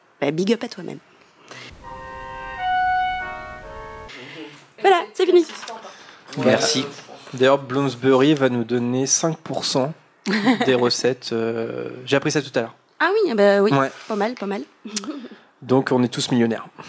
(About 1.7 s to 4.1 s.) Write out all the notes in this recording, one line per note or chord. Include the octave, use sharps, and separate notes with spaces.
G4 C5 A#5
F#5
A#3 D#4 F#4
D#4 A4 C#5